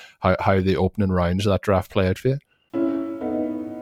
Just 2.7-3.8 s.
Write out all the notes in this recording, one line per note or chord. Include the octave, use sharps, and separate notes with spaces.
C#4 E4
B3 D#4